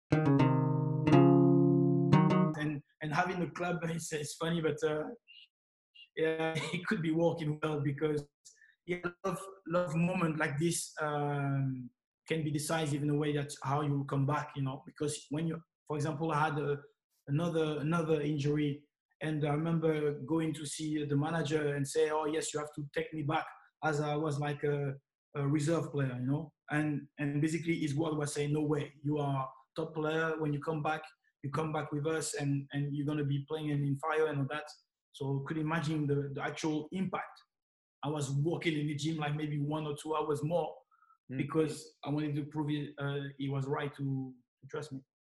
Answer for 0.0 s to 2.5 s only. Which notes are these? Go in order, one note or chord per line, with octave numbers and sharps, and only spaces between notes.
D#3
C#3
C3 D#3
D#3
C#3 F3
D#3 F#3
D#3 F#3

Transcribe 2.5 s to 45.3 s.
And and having a club, it's, it's funny, but uh, yeah, it could be working well because yeah, love love moment like this um, can be decisive in a way that's how you come back. You know, because when you, for example, I had a, another another injury, and I remember going to see the manager and say, "Oh yes, you have to take me back," as I was like a, a reserve player, you know. And and basically, his word was saying, "No way, you are." top player. When you come back, you come back with us, and and you're gonna be playing in fire and all that. So could imagine the, the actual impact. I was working in the gym like maybe one or two hours more mm. because I wanted to prove it, uh, he was right to, to trust me.